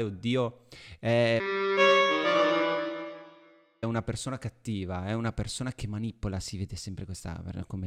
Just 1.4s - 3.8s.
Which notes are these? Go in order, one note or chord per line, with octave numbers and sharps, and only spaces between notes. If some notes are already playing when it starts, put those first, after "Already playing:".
Already playing: G3
G3 C#5
D#3
F3 D5
E3
D#3
E3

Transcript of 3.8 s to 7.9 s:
una persona cattiva, è una persona che manipola, si vede sempre questa, come